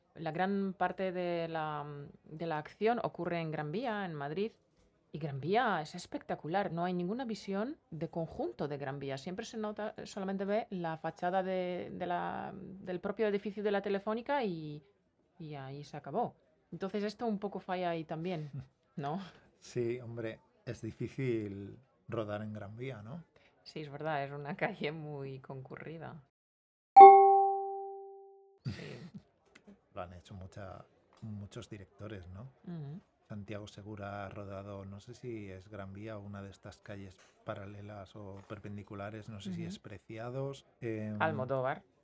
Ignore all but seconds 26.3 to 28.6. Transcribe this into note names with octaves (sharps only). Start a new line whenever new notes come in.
G4 G5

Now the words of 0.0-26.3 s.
la gran parte de la, de la acción ocurre en Gran Vía, en Madrid, y Gran Vía es espectacular, no hay ninguna visión de conjunto de Gran Vía. Siempre se nota, solamente ve la fachada de, de la- del propio edificio de la Telefónica y, y ahí se acabó. Entonces esto un poco falla ahí también, ¿no? Sí, hombre, es difícil rodar en Gran Vía, ¿no? Sí, es verdad, es una calle muy concurrida.